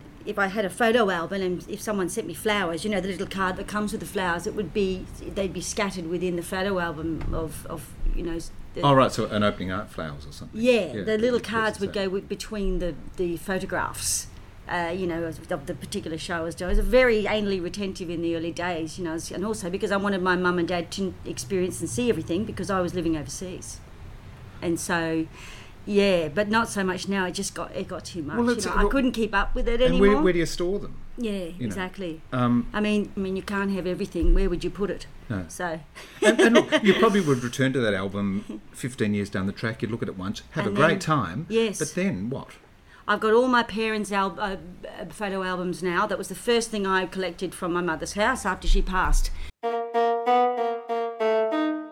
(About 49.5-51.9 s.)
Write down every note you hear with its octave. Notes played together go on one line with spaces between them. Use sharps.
A#3
A#3
B3
A#3
A#3
A3
D#4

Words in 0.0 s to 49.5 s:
if I had a photo album and if someone sent me flowers, you know, the little card that comes with the flowers, it would be they'd be scattered within the photo album of of you know. The, oh right, so an opening art flowers or something. Yeah, the little cards would go with, between the, the photographs, uh, you know, of of the particular show I was doing. I was very anally retentive in the early days, you know, and also because I wanted my mum and dad to experience and see everything because I was living overseas. And so, yeah, but not so much now. It just got it got too much. Well, you know, well- I couldn't keep up with it And anymore. where, where do you store them? yeah, know? exactly. Um, I mean, I mean, you can't have everything. Where would you put it? No. So, and, and look, you probably would return to that album 15 years down the track. You'd look at it once, have And a great time. yes. But then what? I've got all my parents' al- uh, photo albums now. That was the first thing I collected from my mother's house after she passed.